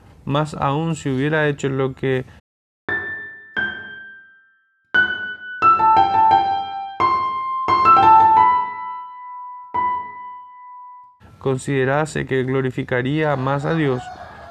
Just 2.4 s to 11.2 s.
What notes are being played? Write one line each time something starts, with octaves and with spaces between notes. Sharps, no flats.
A6
G6
F#6
E6
A5
G5
A5
G5
C6
C6
E6
G5
A5
A5
B5
B5